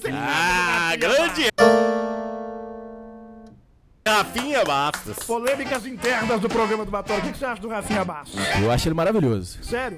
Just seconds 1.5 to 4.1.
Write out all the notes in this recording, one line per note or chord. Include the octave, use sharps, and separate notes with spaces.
A3 A#3 D5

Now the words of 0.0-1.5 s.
Tem nada do Ah, Rafinha grande Bastos.